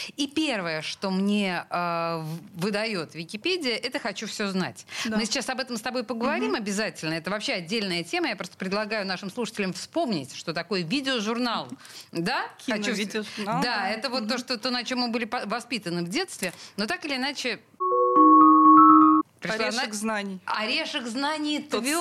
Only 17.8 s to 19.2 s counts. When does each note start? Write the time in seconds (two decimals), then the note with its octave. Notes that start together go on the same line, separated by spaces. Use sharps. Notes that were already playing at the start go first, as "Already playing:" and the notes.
Already playing: F#4 C#6
17.91 B4
18.16 D#4 C#6
18.40 D#4 D#6
18.65 D#4 C#6
18.77 E6
18.89 D#4 D#6
19.01 D#6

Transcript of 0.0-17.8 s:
И первое, что мне э, выдает Википедия, это «хочу все знать». Да. Мы сейчас об этом с тобой поговорим обязательно. Это вообще отдельная тема. Я просто предлагаю нашим слушателям вспомнить, что такое видеожурнал. Да? Хочу- Киновидеожурнал, Да, да. это вот то, что, то, на чем мы были воспитаны в детстве. Но так или иначе...